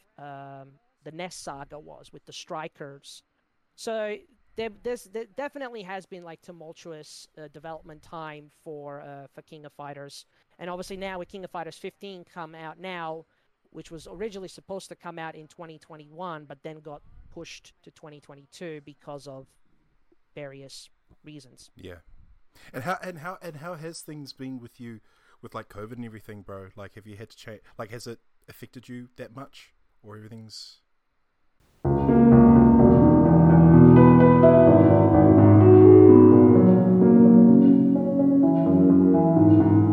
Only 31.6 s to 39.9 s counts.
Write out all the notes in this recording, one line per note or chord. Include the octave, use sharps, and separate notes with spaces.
C#2
A#3
C#2
C#2
E1
D#3
E2
E2
B2
B4
B4
E4
G#1
G#1
G#1
G#2
F#4
G#3
B3
A#2
F#3
F#3
A#3
F#3
C#3
C#3
C#4
C#4
E3
F#2
F#2
E3
G#2
G#2